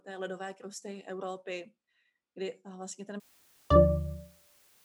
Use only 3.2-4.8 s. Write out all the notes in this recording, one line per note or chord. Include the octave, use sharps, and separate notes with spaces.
D#2 D3 F3 D5